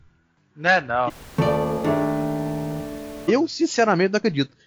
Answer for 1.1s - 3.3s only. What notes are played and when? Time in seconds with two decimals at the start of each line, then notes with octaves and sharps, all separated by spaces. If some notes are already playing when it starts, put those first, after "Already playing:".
1.38 D#1 A3 D5
1.84 D#2 A3 D4